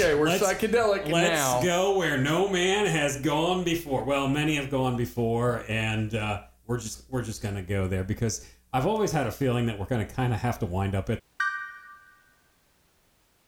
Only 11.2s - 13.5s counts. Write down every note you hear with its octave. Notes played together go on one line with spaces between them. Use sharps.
D6 F#6 G6 A#6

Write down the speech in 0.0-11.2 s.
Okay, we're Let's- psychedelic Let's now. go where no man has gone before. Well, many have gone before, and uh, we're just we're just gonna go there because I've always had a feeling that we're gonna kind of have to wind up at